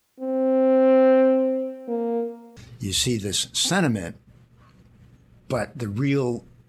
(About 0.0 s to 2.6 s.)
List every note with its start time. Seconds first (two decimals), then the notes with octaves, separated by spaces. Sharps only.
0.20 C4
1.88 A#3